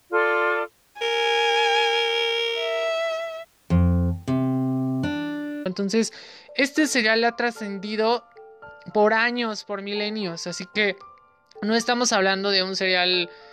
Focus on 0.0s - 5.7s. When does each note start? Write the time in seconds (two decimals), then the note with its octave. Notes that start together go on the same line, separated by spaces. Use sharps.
0.12 F4 A4 D5 C6
1.02 A#4 G#5
2.59 E5
3.70 F2
4.28 C3
5.03 D4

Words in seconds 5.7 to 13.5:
Entonces, este cereal ha trascendido por años, por milenios. Así que no estamos hablando de un cereal,